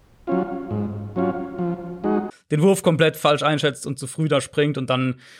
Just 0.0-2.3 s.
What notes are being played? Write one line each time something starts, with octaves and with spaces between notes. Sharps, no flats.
F#3 C#4 F4
G#2
F#3 C#4 F4
F3
G#3 D#4 F#4